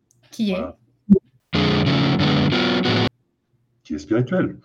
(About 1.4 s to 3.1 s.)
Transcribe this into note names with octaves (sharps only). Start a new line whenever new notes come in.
F2 D3 G#3
C#3 F3 A3
F#2 D3 G#3 B3
F#3 B3 F4
A2 F3 G#3 B3 F#4